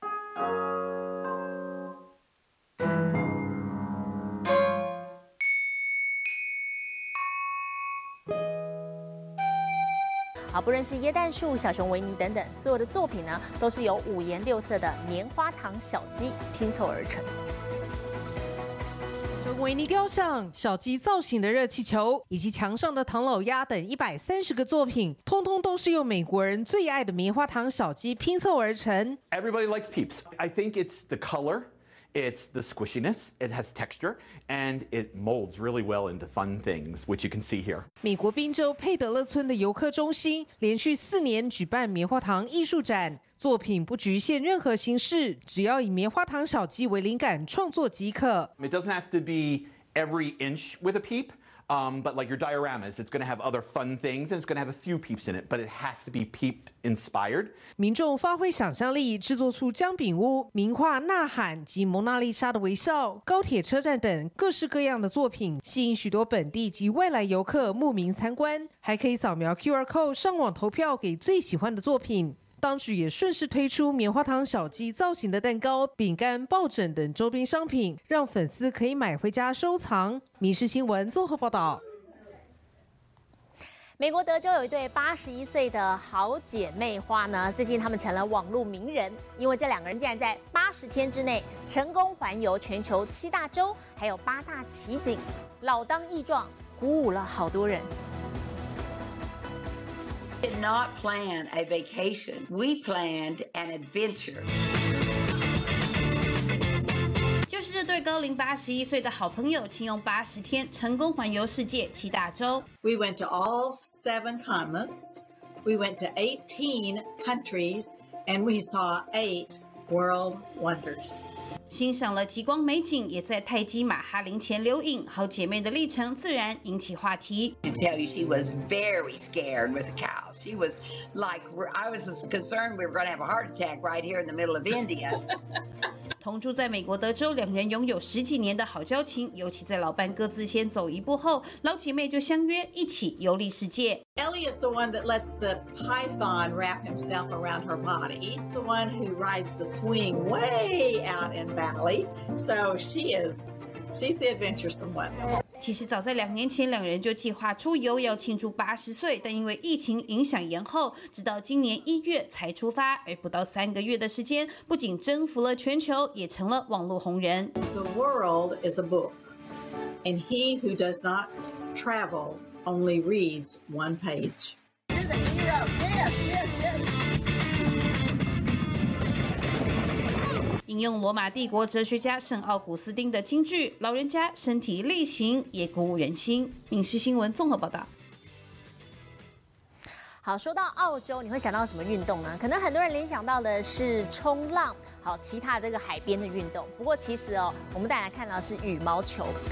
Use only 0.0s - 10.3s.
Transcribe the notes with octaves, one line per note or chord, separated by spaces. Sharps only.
G#4
F#2 G#4 F5 G#5
C5
G2 E3 G#3 B4
C#2 G#2 C7
F3 F4 C#5
C#7
D#7
C#6
E3 G#4 D#5
G5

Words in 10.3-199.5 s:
啊，不论是椰蛋树、小熊维尼等等，所有的作品呢，都是由五颜六色的棉花糖小鸡拼凑而成。熊维尼雕像、小鸡造型的热气球，以及墙上的唐老鸭等一百三十个作品，通通都是用美国人最爱的棉花糖小鸡拼凑而成。Everybody likes Peeps. I think it's the color. It's the squishiness, it has texture, and it molds really well into fun things, which you can see here. 美国宾州佩德勒村的游客中心连续四年举办棉花糖艺术展，作品不局限任何形式，只要以棉花糖小鸡为灵感创作即可。It doesn't have to be every inch with a peep. Um, but like your dioramas, it's going to have other fun things and it's going to have a few peeps in it, but it has to be peep inspired. 民众发挥想象力，制作出姜饼屋、名画《呐喊》及《蒙娜丽莎的微笑》、高铁车站等各式各样的作品，吸引许多本地及外来游客慕名参观。还可以扫描 QR code 上网投票给最喜欢的作品。当局也顺势推出棉花糖小鸡造型的蛋糕、饼干、抱枕等周边商品，让粉丝可以买回家收藏。《民事新闻》综合报道。美国德州有一对八十一岁的好姐妹花呢，最近他们成了网络名人，因为这两个人竟然在八十天之内成功环游全球七大洲，还有八大奇景，老当益壮，鼓舞了好多人。did not plan a vacation. We planned an adventure. 就是这对高龄八十一岁的好朋友，请用八十天成功环游世界七大洲。We went to all seven continents. We went to 18 countries and we saw eight world wonders. 欣赏了极光美景，也在泰姬玛哈陵前留影。好姐妹的历程自然引起话题。Tell you, she was very scared with the cows. She was like, I was concerned we were going to have a heart attack right here in the middle of India. 同住在美国德州，两人拥有十几年的好交情。尤其在老伴各自先走一步后，老姐妹就相约一起游历世界。Ellie is the one that lets the python wrap himself around her body, the one who rides the swing way out in Valley. So she is, she's the adventuresome one. 其实早在两年前，两人就计划出游，要庆祝八十岁，但因为疫情影响延后，直到今年一月才出发。而不到三个月的时间，不仅征服了全球，也成了网络红人。The world is a book, and he who does not travel only reads one page. 引用罗马帝国哲学家圣奥古斯丁的金句：“老人家身体力行，也鼓舞人心。”《影视新闻》综合报道。好，说到澳洲，你会想到什么运动呢？可能很多人联想到的是冲浪，好，其他这个海边的运动。不过其实哦，我们带来看到的是羽毛球。